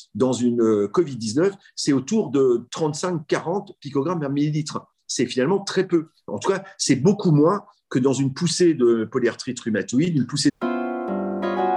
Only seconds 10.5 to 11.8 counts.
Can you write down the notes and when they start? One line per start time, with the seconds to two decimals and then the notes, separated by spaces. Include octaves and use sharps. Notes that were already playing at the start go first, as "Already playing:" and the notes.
10.61 B3 C#4 E4 F4 C5 E5
11.08 G2
11.42 F4 C#5 D#5 B5
11.56 F4 F#4 C#5 D#5 F#5 G#5